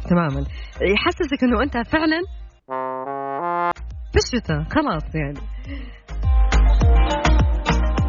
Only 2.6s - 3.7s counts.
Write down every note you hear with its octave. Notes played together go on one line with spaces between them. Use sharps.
C3
C#3
F3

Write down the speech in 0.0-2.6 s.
تماما. يحسسك إنه أنت فعلا